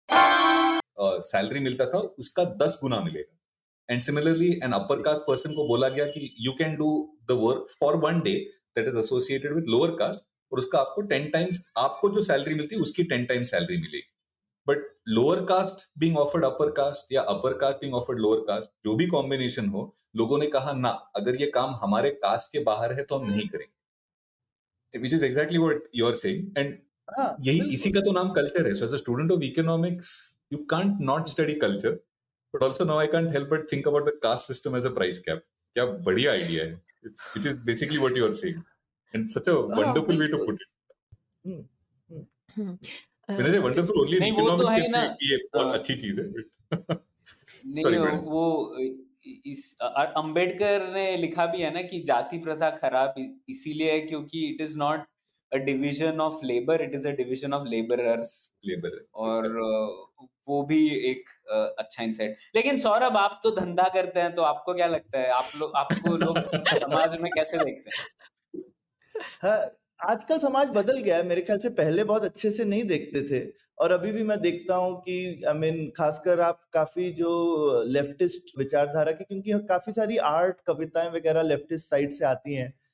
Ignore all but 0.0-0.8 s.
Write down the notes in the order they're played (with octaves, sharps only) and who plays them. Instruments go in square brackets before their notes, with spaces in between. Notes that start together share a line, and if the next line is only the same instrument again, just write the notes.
[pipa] D4 F4 [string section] E4 G5 C#6